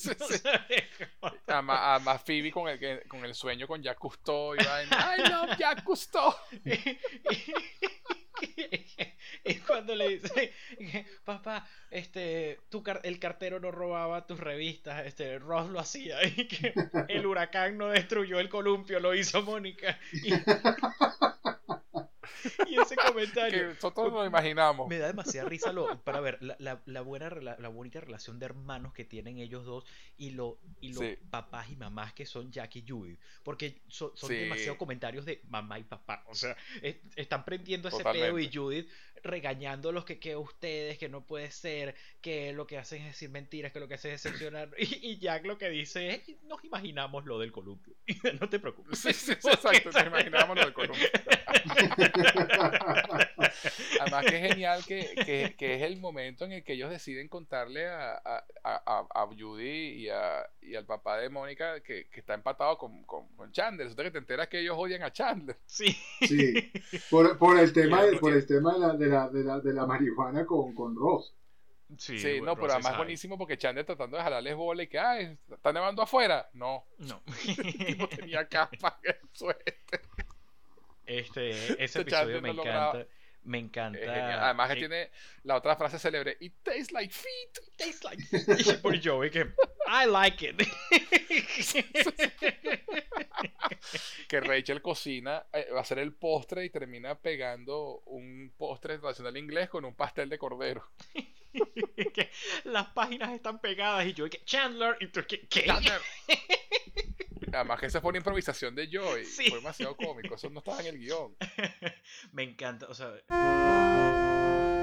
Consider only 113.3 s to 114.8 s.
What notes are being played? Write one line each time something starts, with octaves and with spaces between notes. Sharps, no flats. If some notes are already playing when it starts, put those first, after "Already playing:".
Already playing: F4
C#3
G3
C3
C3
F3